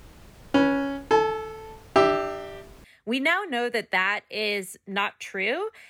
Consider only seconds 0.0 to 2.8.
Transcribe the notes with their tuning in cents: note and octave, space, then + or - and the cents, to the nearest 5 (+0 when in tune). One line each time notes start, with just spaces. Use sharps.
C#4 +0 B4 -20
A4 +0 G#5 +45
D4 +35 G4 +0 E5 +0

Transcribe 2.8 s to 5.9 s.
We now know that that is not true